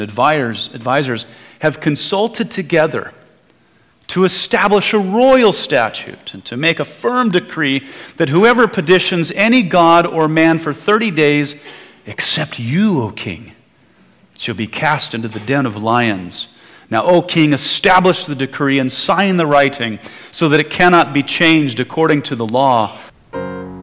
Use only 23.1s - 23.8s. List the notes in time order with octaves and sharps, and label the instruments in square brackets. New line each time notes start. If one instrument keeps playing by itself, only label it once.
[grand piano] F#2 C#3 F#3 A#4 C5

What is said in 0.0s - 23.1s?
advisors have consulted together to establish a royal statute and to make a firm decree that whoever petitions any god or man for 30 days, except you, O king, shall be cast into the den of lions. Now, O king, establish the decree and sign the writing so that it cannot be changed according to the law